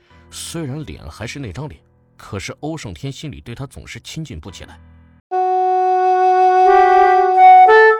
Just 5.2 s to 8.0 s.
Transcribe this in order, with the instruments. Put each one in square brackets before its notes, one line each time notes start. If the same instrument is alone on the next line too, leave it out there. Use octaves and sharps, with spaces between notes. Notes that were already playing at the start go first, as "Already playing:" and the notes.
[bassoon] F#4
[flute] G4
F#5
A4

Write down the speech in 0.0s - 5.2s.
虽然脸还是那张脸，可是欧胜天心里对他总是亲近不起来。